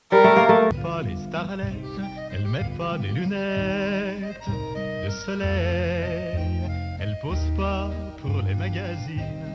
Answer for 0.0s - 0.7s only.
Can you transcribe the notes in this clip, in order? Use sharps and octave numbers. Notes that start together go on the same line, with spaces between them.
G3 A#4
A3
A#3
A3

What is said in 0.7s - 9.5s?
joue pas les starlettes, elle met pas des lunettes de soleil, elle pose pas pour les magazines,